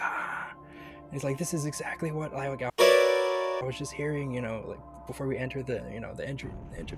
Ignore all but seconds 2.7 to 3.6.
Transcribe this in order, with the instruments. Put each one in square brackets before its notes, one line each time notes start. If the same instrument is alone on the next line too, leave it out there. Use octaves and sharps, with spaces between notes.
[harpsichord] F#4 A#4 B4 C#5 D5 E5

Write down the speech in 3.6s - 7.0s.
was just hearing, you know, like before we enter the, you know, the entry, the entry